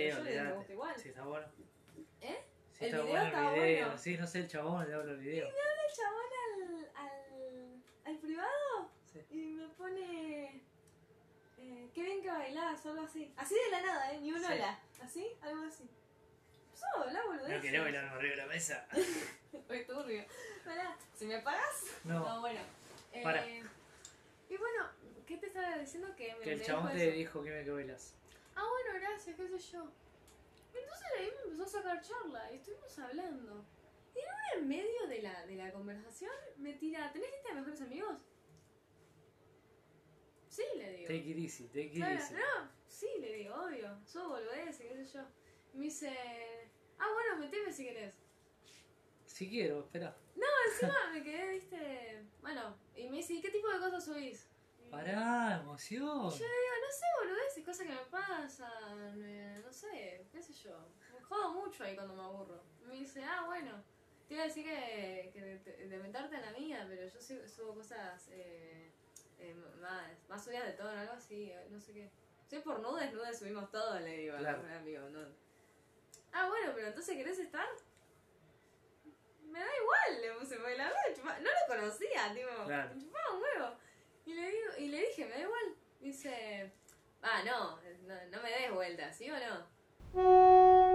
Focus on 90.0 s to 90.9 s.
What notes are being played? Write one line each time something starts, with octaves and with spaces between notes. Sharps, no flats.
F#4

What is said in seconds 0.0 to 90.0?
Sí, Yo le di me gusta igual. Sí, está bueno. ¿Eh? Sí, El está video bueno estaba el video. bueno. Sí, no sé el chabón, le hablo el video. el chabón al, al, al privado Sí. y me pone. Eh, qué bien que bailás o algo así. Así de la nada, ¿eh? Ni un Sí. hola. ¿Así? Algo así. La boludez. No querés bailar arriba de la mesa. Turbio. Pará, si me pagas. No. bueno. Eh, Para. Y bueno, ¿qué te estaba diciendo? Que me Que el chabón te eso. dijo que me que bailas. ah, bueno, gracias, qué sé yo. Entonces ahí me empezó a sacar charla y estuvimos hablando. Y en un en medio de la, de la conversación me tira, ¿tenés lista de mejores amigos? Sí, le digo. Take it easy, take it Claro, easy. no, sí, le digo, obvio. Sos boludez, qué sé yo. Me dice, ah, bueno, meteme si querés. Si quiero, espera. No, encima me quedé, viste. Bueno, y me dice, ¿y qué tipo de cosas subís? Pará, emoción. Yo le digo, no sé, boludeces, cosas que me pasan, eh, no sé, qué sé yo. Me jodo mucho ahí cuando me aburro. Me dice, ah, bueno, te iba a decir que, que de, de meterte en la mía, pero yo subo, subo cosas eh, eh, más, más subidas de todo, algo así, eh, no sé qué. Soy por nudes, nudes subimos todo, le digo Claro. a mi amigo, no. Ah, bueno, pero entonces querés estar. Me da igual, le puse, porque la verdad, chupa- no lo conocía, tipo, Claro. chupaba un huevo. Y le, digo, y le dije, me da igual. Dice, ah, no, no, no me des vuelta, ¿sí o no?